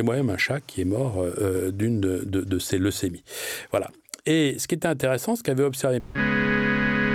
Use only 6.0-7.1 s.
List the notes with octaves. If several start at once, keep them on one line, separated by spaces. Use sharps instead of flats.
C#3 G#3 B3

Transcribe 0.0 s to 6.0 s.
moi-même un chat qui est mort d'une de, ces leucémies. Voilà. Et ce qui était intéressant, ce qu'avait observé